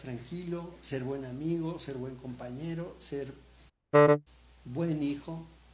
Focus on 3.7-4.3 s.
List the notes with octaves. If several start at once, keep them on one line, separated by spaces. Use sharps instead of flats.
D3
D3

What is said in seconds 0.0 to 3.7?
tranquilo, ser buen amigo, ser buen compañero, ser